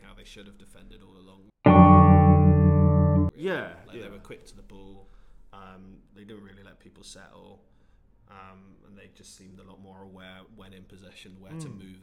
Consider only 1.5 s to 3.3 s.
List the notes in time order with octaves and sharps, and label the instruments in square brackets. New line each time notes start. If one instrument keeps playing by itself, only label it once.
[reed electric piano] F2 F#3 D4 [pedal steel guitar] D3 G5 C#6